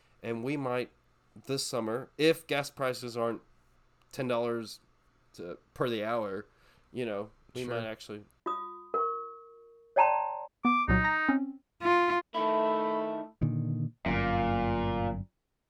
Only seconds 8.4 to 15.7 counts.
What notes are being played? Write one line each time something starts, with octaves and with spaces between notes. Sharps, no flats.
F4 D#6
A#4 C#6
C#5 D5 G5 A5 A#5 C6
B3 D6
C2 A#2 F#3 D#4
A#5 A#6
C4 C#4
F4
D#3 A3 E4 B5
A#2 D3 D#3
G1 F#2 A#2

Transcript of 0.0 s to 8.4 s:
And we might this summer, if gas prices aren't ten dollars to, per the hour, you know, we Sure. might actually